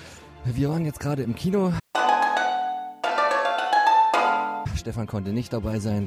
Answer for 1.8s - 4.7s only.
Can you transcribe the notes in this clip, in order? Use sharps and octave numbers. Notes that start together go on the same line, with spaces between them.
D3 G#3 B3 F#5
G#5
G#5
F#5
B2 A3 F5
D5
C#5
F5
F#5
G#5
A5
D3 G#3 B3 F5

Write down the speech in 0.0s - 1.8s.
Wir waren jetzt gerade im Kino.